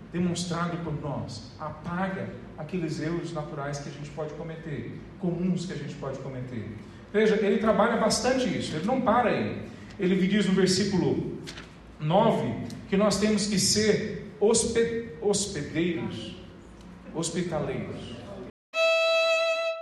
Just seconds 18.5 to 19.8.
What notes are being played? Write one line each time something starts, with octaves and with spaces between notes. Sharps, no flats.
E5